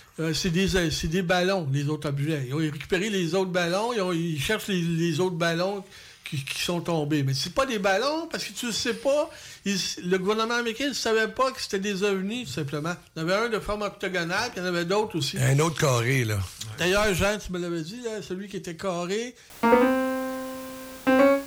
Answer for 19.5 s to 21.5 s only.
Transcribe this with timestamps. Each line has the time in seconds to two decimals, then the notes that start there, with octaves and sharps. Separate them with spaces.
19.63 A#3
19.72 B3
19.81 C4
21.07 C4
21.19 C#4